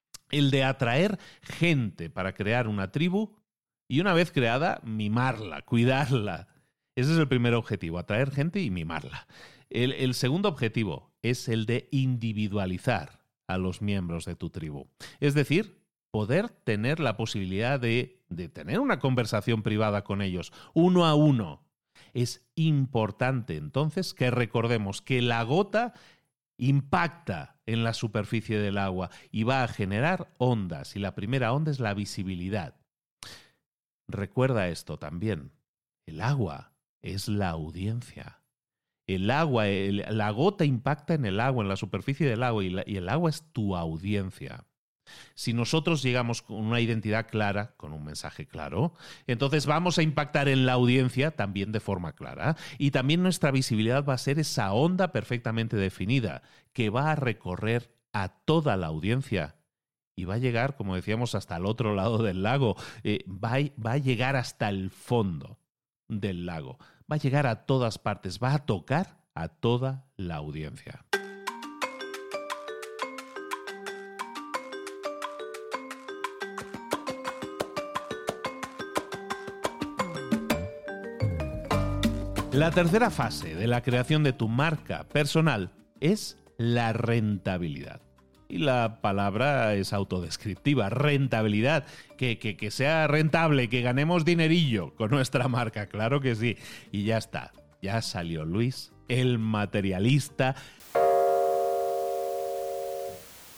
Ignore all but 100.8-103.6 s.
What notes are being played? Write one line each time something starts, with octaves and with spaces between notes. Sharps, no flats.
G4 A#4 C#5 D#5 F5